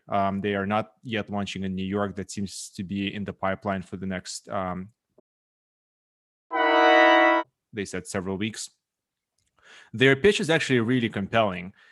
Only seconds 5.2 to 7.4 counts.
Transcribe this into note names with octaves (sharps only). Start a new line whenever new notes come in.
D#4 E4 F#4 A#4 F#5 B5